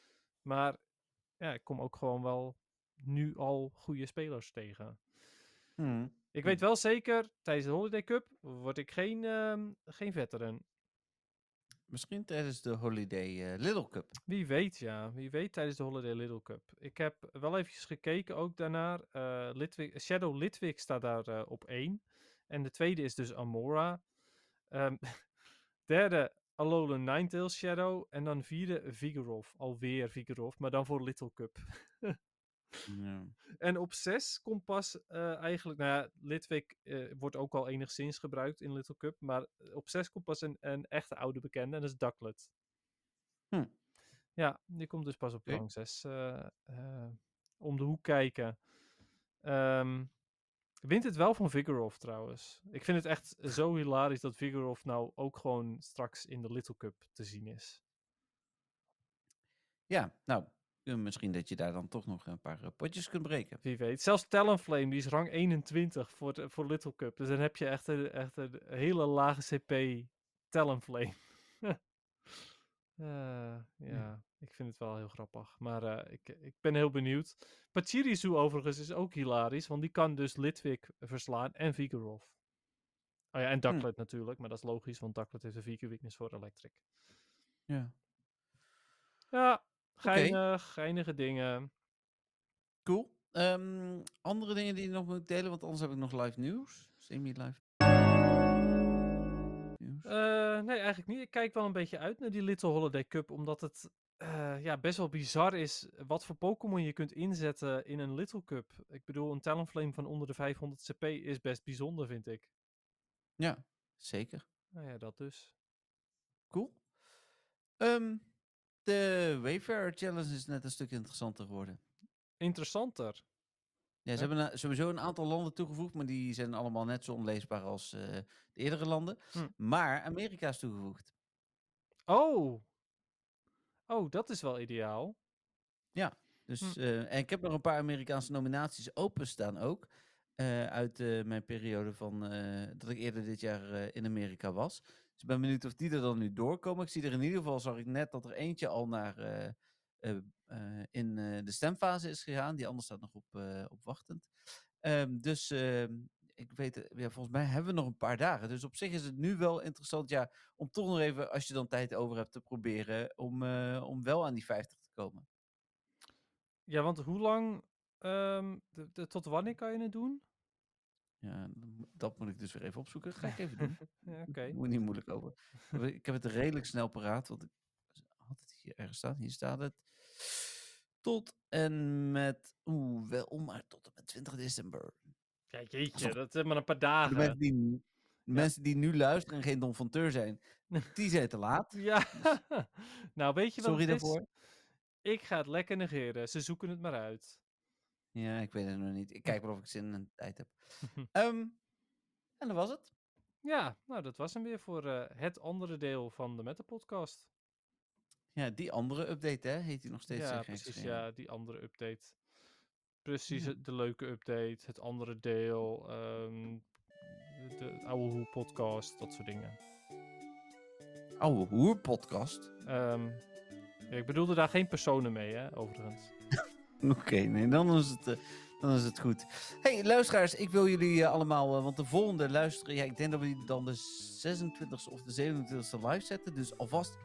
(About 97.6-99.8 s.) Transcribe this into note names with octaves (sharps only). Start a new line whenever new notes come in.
G#1 G#2 D4 C#5 F#5 E7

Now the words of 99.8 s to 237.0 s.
nieuws. Eh, nee, eigenlijk niet. Ik kijk wel een beetje uit naar die Little Holiday Cup, omdat het eh, ja, best wel bizar is wat voor Pokémon je kunt inzetten in een Little Cup. Ik bedoel, een Talonflame van onder de 500 CP is best bijzonder, vind ik. Ja, zeker. Nou ja, dat dus. Cool. Ehm, de Wayfarer Challenge is net een stuk interessanter geworden. Interessanter. Ja, ze Ja. hebben sowieso een aantal landen toegevoegd, maar die zijn allemaal net zo onleesbaar als eh, de eerdere landen. Hm. Maar Amerika is toegevoegd. Oh! Oh, dat is wel ideaal. Dus, Hm. eh, en ik heb nog een paar Amerikaanse nominaties openstaan ook. eh, uit mijn periode van dat ik eerder dit jaar in Amerika was. Dus ik ben benieuwd of die er dan nu doorkomen. Ik zie er in ieder geval, zag ik net dat er eentje al naar in eh, de stemfase is gegaan. Die anders staat nog op, eh, op wachtend. Ehm, dus ehm, ik weet, eh, ja, volgens mij hebben we nog een paar dagen. Dus op zich is het nu wel interessant ja, om toch nog even, als je dan tijd over hebt, te proberen om, eh, om wel aan die 50 te komen. Ja, want hoe lang... de- de- tot wanneer kan je het doen? Ja, dat moet ik dus weer even opzoeken. Ga ik even doen. Ja, Oké. Moet niet moeilijk over. Ik heb het redelijk snel paraat, want ik had het hier ergens staan. Hier staat het. Tot en met, oeh, wel maar tot en met 20 december. Ja, jeetje, Alsof- dat is maar een paar dagen. mensen die, mensen die nu luisteren en geen Don van Teur zijn, die zijn te laat. Ja, nou weet je wat Sorry daarvoor. Ik ga het lekker negeren. Ze zoeken het maar uit. Ja, ik weet het nog niet. Ik kijk wel of ik zin en tijd heb. Ehm, en dat was het. Ja, nou dat was hem weer voor eh, het andere deel van de Meta Podcast. Ja, die andere update, hè, heet die nog steeds. ja, eh, precies. Ja, die andere update. Precies, Ja. de leuke update. Het andere deel. ehm, de, de oude Hoe podcast. Dat soort dingen. Oude Hoer podcast. Ehm, ja, ik bedoelde daar geen personen mee, hè, overigens. Oké, nee, dan is het, eh, dan is het goed. Hey, luisteraars, ik wil jullie eh, allemaal, eh, want de volgende luisteren, ja, ik denk dat we die dan de 26e of de 27e live zetten. Dus alvast